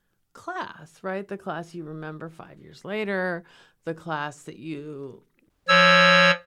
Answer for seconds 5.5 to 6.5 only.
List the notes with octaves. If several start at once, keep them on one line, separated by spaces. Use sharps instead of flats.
F3 C#5 E6